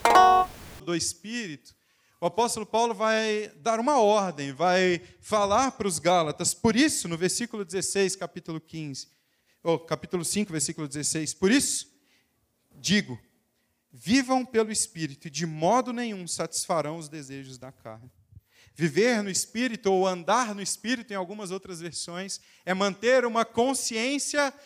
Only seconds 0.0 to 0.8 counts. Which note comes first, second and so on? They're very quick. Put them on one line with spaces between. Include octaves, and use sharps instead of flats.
A#3 G#3 F#4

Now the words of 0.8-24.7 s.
do Espírito. O apóstolo Paulo vai dar uma ordem, vai falar para os Gálatas. Por isso, no versículo 16, capítulo 15, ou capítulo 5, versículo 16, por isso digo: vivam pelo Espírito e de modo nenhum satisfarão os desejos da carne. Viver no Espírito ou andar no Espírito, em algumas outras versões, é manter uma consciência